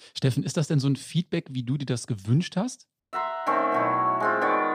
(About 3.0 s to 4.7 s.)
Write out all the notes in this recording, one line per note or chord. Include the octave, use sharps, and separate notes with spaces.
E5 F#5 A#5 C6
D#3 A3 C4 C#4
B2 F#3 E4
G#3 C4 F4
D#3 B3 C#5 D5